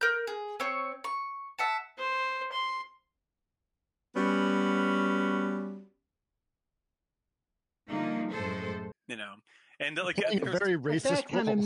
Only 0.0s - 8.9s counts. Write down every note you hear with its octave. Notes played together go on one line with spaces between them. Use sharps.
A#4 G6
G#4
C4 C#5
C#6
E5 F#5 A5
C5
C6
G3 B3 C#4 F#4
D3 F3 G3 A#3 D#4
F#2 A2 G#3 A4 C5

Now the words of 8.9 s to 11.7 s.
you know, and like Playing a very racist that kind role.